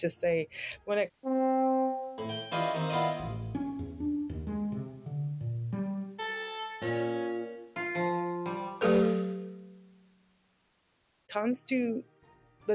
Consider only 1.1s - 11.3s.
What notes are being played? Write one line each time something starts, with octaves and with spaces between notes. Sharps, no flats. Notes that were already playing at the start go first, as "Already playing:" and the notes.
C4
A2
G5
E3 C#4 F4 G4 D5 D#5
D#3 C4
B3 E4 F4 D5 D#5
A1
C#4
E2
D4
D#2
G#3
C3
D3
A#2
G3
A4
A#2 C#4
F4
F3
G3
F#3 A3 G4 A4 B4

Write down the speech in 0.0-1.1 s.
to say. When it